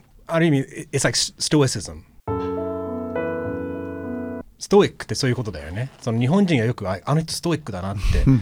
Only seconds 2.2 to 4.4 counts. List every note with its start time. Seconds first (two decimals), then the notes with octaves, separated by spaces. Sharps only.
2.28 F#2 A4
2.57 E4
2.86 B3
3.16 E3 B4
3.45 F#2
3.74 E4
4.03 B3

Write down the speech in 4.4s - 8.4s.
ストイックってそういうことだよね。その日本人がよくああの人ストイックだなって。